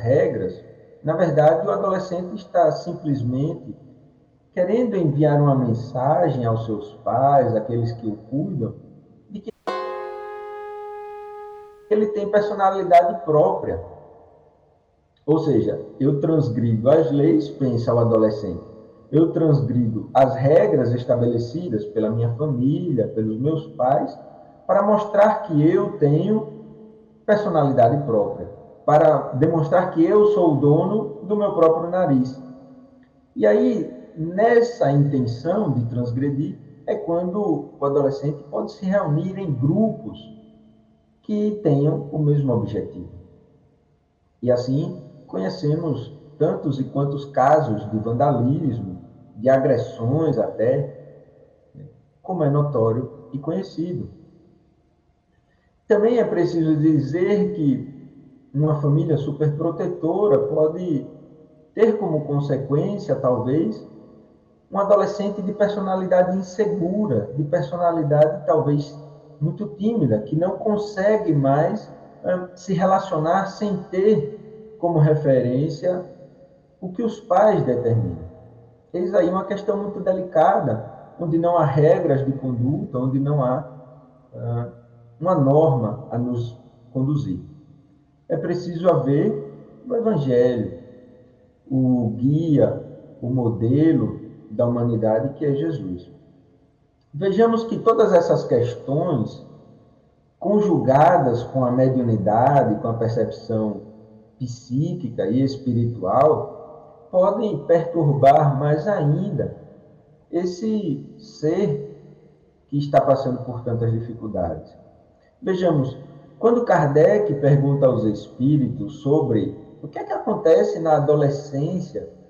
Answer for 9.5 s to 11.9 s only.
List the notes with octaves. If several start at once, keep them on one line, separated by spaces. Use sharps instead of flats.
F#4 G#4 C5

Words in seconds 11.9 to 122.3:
ele tem personalidade própria. Ou seja, eu transgrido as leis, pensa o adolescente. Eu transgrido as regras estabelecidas pela minha família, pelos meus pais, para mostrar que eu tenho personalidade própria, para demonstrar que eu sou o dono do meu próprio nariz. E aí, nessa intenção de transgredir, é quando o adolescente pode se reunir em grupos que tenham o mesmo objetivo. E assim, conhecemos tantos e quantos casos de vandalismo, de agressões até, como é notório e conhecido. Também é preciso dizer que uma família superprotetora pode ter como consequência, talvez, um adolescente de personalidade insegura, de personalidade talvez muito tímida, que não consegue mais se relacionar sem ter como referência o que os pais determinam. Eis aí uma questão muito delicada, onde não há regras de conduta, onde não há uh, uma norma a nos conduzir. É preciso haver o Evangelho, o guia, o modelo da humanidade que é Jesus. Vejamos que todas essas questões, conjugadas com a mediunidade, com a percepção psíquica e espiritual, podem perturbar mais ainda esse ser que está passando por tantas dificuldades. Vejamos, quando Kardec pergunta aos espíritos sobre o que é que acontece na adolescência,